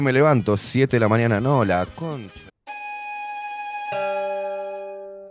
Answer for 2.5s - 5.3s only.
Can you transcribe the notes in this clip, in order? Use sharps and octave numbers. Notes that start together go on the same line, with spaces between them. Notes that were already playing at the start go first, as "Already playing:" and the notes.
G#5
G3